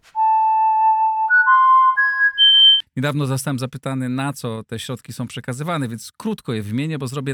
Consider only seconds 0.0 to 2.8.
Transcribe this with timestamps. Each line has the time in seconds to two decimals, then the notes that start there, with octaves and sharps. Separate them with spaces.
0.16 A5
1.29 F#6
1.47 C6
1.97 G#6
2.39 G7